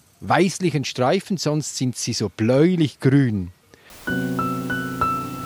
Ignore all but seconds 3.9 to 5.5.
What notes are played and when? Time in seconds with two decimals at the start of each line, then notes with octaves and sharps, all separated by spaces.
4.07 C3 F#3 B3 F#6
4.39 E6
4.70 F#6
5.01 E6